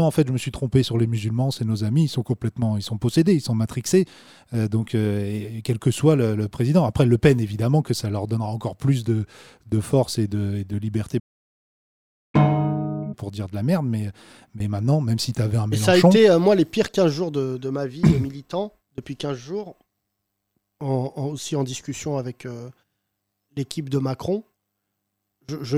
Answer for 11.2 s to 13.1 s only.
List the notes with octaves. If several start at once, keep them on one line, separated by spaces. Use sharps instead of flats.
D3 G#3 D#4 F#5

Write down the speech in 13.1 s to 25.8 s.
pour dire de la merde, mais mais maintenant même si tu avais un Et ça a Mélenchon, été, euh, moi, les pires 15 jours de, de ma vie de militant, depuis 15 jours, aussi en discussion avec euh, l'équipe de Macron. Je,